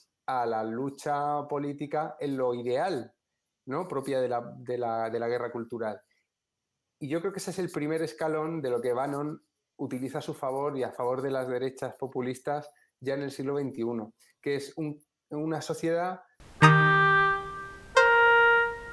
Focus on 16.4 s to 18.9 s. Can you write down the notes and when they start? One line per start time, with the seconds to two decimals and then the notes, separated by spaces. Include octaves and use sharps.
16.62 D#3 G4 A#5 D#6
17.97 A#4 C5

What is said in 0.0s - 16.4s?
a la lucha política en lo ideal, ¿no? propia de la, de la- de la guerra cultural. Y yo creo que ese es el primer escalón de lo que Bannon utiliza a su favor y a favor de las derechas populistas ya en el siglo XXI, que es un- una sociedad